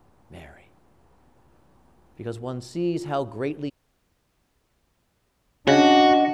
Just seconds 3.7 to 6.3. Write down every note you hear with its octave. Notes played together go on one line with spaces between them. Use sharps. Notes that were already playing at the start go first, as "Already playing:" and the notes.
C#3 D4 F#4 D#5 F#5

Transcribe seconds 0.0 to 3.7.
Mary. Because one sees how greatly